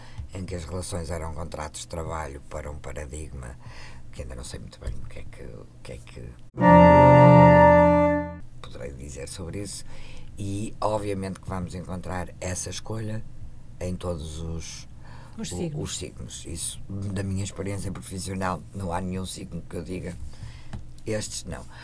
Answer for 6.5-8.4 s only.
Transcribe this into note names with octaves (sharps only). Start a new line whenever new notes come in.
E2 C3 F3 D4 A#5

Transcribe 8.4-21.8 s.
poderei dizer sobre isso. E obviamente que vamos encontrar essa escolha em todos os, os, signos. os signos. Isso, da minha experiência profissional, não há nenhum signo que eu diga estes não.